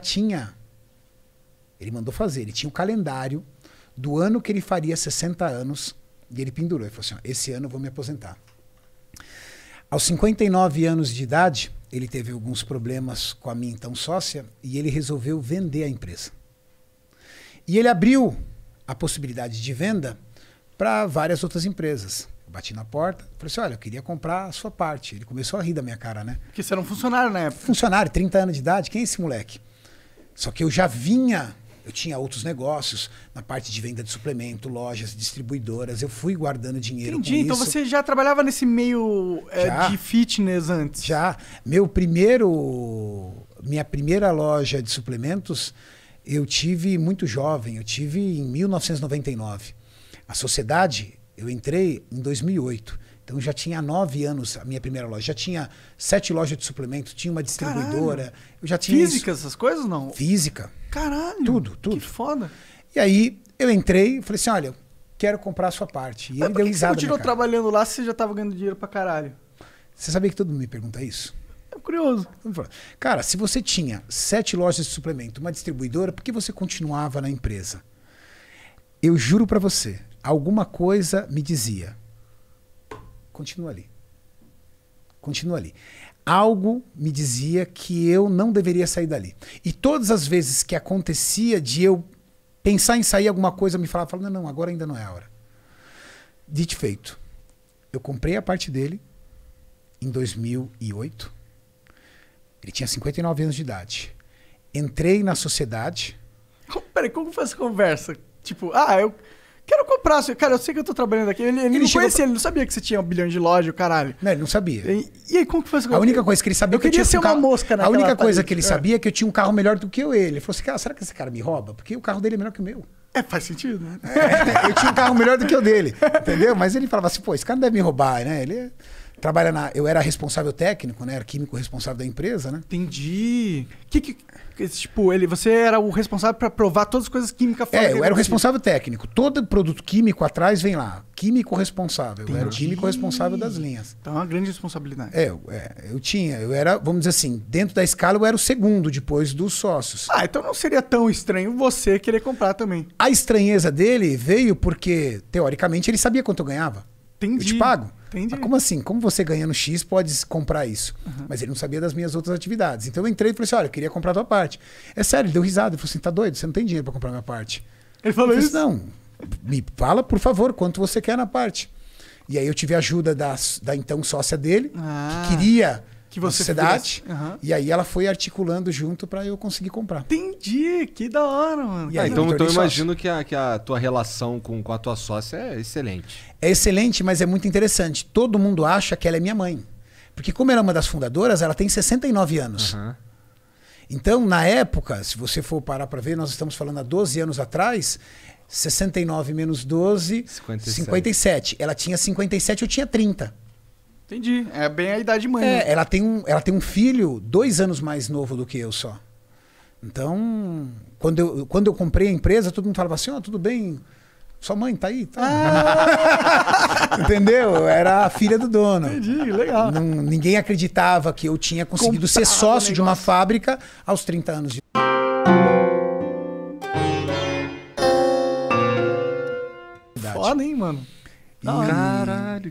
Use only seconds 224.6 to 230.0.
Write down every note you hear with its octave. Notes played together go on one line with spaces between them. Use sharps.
C4 G4 A#4
C3 F3 F#3 F#4
B4 G5
D4
G4 G5
F#1 D#3 D#4 A4 C#7
F#2 E4 F4 C#5
C#3 C4 F4
A#2 B4 D6 E7
F4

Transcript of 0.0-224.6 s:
tinha. Ele mandou fazer, ele tinha o um calendário do ano que ele faria 60 anos e ele pendurou. Ele falou assim: esse ano eu vou me aposentar. Aos 59 anos de idade, ele teve alguns problemas com a minha então sócia e ele resolveu vender a empresa. E ele abriu a possibilidade de venda para várias outras empresas. Eu bati na porta, falei assim: olha, eu queria comprar a sua parte. Ele começou a rir da minha cara, né? Porque você era um funcionário na época. Funcionário, 30 anos de idade, quem é esse moleque? Só que eu já vinha, eu tinha outros negócios na parte de venda de suplemento, lojas, distribuidoras. Eu fui guardando dinheiro Entendi, então isso. você já trabalhava nesse meio é, de fitness antes? Já. Meu primeiro. Minha primeira loja de suplementos eu tive muito jovem, eu tive em 1999. A sociedade, eu entrei em 2008. Então já tinha nove anos a minha primeira loja. Já tinha sete lojas de suplemento, tinha uma distribuidora. Caralho. Eu já tinha Física, isso. essas coisas não? Física. Caralho. Tudo, tudo. Que foda. E aí eu entrei e falei assim: olha, quero comprar a sua parte. E Mas ele deu que você risada. continuou trabalhando lá se você já tava ganhando dinheiro pra caralho? Você sabia que todo mundo me pergunta isso? Curioso. Cara, se você tinha sete lojas de suplemento, uma distribuidora, por que você continuava na empresa? Eu juro pra você, alguma coisa me dizia: continua ali. Continua ali. Algo me dizia que eu não deveria sair dali. E todas as vezes que acontecia de eu pensar em sair alguma coisa, me falava, falava não, não, agora ainda não é a hora. Dito feito. Eu comprei a parte dele em 2008. Ele tinha 59 anos de idade. Entrei na sociedade. Peraí, como foi essa conversa? Tipo, ah, eu quero comprar. Cara, eu sei que eu tô trabalhando aqui. Ele, ele, Ele não conhecia, ele não sabia que você tinha um bilhão de loja, o caralho. Não, ele não sabia. E, e aí, como que foi essa A única coisa que ele sabia Eu que eu tinha ser um uma carro- mosca A única coisa parede. que ele É. sabia é que eu tinha um carro melhor do que eu ele. Ele falou assim: cara, será que esse cara me rouba? Porque o carro dele é melhor que o meu. É, faz sentido, né? É, eu tinha um carro melhor do que o dele, entendeu? Mas ele falava assim, pô, esse cara não deve me roubar, né? Ele trabalha na... Eu era responsável técnico, né? Era químico responsável da empresa, né? Entendi. Que, que, que- tipo, ele, você era o responsável pra provar todas as coisas químicas fora É, eu era o responsável técnico. Todo produto químico atrás vem lá. Químico responsável. Eu era o Entendi. químico responsável das linhas. Então é uma grande responsabilidade. É, eu- é, eu tinha, eu era, vamos dizer assim, dentro da escala eu era o segundo depois dos sócios. Ah, então não seria tão estranho você querer comprar também. A estranheza dele veio porque, teoricamente, ele sabia quanto eu ganhava. Entendi. Eu te pago. Entendi. Mas como assim? Como você ganhando X pode comprar isso? Mas ele não sabia das minhas outras atividades. Então eu entrei e falei assim: olha, eu queria comprar a tua parte. É sério, ele deu risada. Ele falou assim: tá doido? Você não tem dinheiro para comprar a minha parte. Ele Eu falou falei isso? assim, não, me fala, por favor, quanto você quer na parte. E aí eu tive a ajuda da, da então sócia dele, Ah, que queria que você sociedade. Aham. E aí ela foi articulando junto para eu conseguir comprar. Entendi, que da hora, mano. E Ah, aí, então, então eu imagino que a, que a tua relação com, com a tua sócia é excelente. É excelente, mas é muito interessante. Todo mundo acha que ela é minha mãe. Porque como ela é uma das fundadoras, ela tem 69 anos. Aham. Então, na época, se você for parar para ver, nós estamos falando há 12 anos atrás, 69 menos 12, 57. 57. Ela tinha 57, eu tinha 30. Entendi. É bem a idade mãe. né? É, ela tem, um, ela tem um filho dois anos mais novo do que eu só. Então, quando eu, quando eu comprei a empresa, todo mundo falava assim, ó, tudo bem, sua mãe tá aí? Tá. Entendeu? Eu era a filha do dono. Entendi, legal. Não- ninguém acreditava que eu tinha conseguido ser Comprava sócio de uma fábrica aos 30 anos de